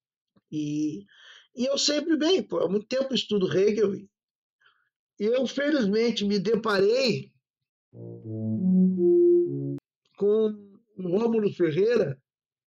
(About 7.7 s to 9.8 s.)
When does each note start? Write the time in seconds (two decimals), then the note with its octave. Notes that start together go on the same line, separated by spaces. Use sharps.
7.93 A#1
8.24 A2
8.58 F#3
8.97 F4
9.47 C#3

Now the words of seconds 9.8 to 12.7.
com o Rômulo Ferreira